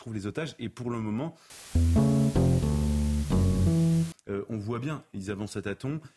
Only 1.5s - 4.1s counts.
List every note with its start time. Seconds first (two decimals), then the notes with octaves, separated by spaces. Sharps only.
1.75 E2
1.96 C#3 A3
2.35 F1 C3 F3
2.62 D2
3.30 F1 F#2
3.66 E3